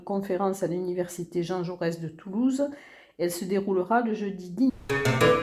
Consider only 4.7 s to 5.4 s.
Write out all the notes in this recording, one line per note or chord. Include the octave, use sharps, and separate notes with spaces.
C#3
C3
D3 E3